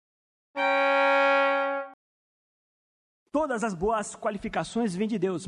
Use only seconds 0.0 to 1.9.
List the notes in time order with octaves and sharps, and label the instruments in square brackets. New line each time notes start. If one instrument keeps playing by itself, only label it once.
[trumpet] C#4 [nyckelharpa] G5 A#5